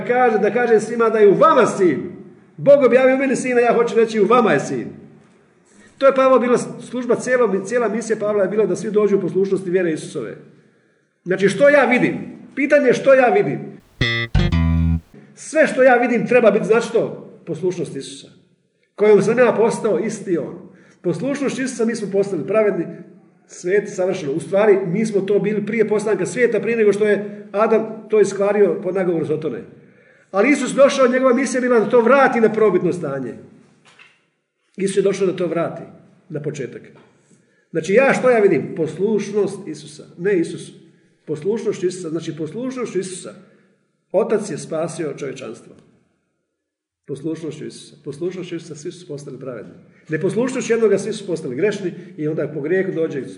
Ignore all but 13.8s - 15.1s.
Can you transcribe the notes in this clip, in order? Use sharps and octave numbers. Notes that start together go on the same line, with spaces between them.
A#2
G1 F3
E2